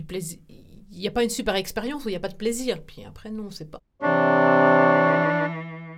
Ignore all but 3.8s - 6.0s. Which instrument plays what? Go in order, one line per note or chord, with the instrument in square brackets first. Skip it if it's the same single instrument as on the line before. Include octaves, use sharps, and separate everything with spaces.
[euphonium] C3 [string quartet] E3 [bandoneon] D4 [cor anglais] C#5